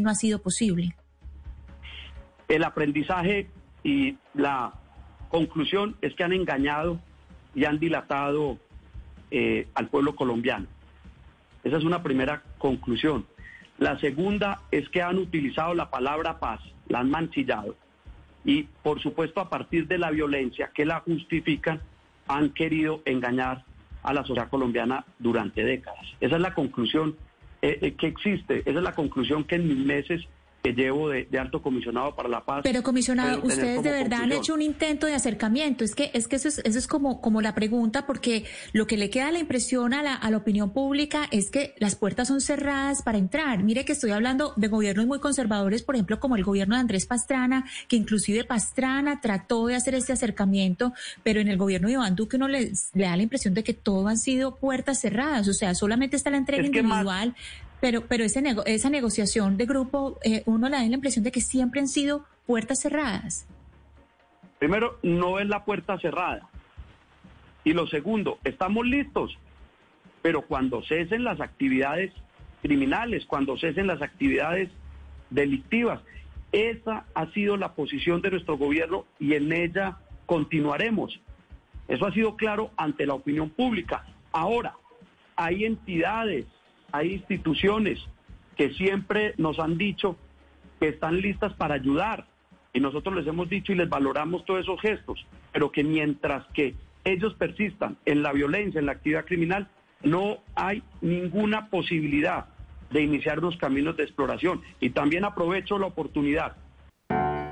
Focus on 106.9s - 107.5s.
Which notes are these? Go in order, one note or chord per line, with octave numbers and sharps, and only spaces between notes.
D2